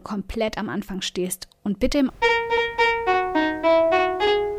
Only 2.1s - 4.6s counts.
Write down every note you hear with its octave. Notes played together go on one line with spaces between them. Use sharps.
A#4
A#4
A#4
F#4
D#4
E4
F#4
G#4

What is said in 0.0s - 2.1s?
komplett am Anfang stehst und bitte im